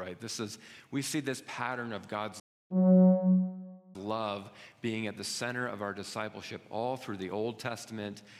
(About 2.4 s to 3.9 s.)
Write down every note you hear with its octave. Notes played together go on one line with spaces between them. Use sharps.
F#3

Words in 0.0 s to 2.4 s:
right? This is, we see this pattern of God's